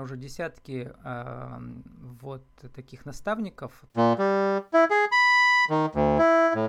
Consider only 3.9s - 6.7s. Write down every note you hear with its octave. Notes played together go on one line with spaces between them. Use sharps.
A#2
G3
E4
G#4
B5
D#3
D2
E4
A2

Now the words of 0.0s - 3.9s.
уже десятки а, вот таких наставников.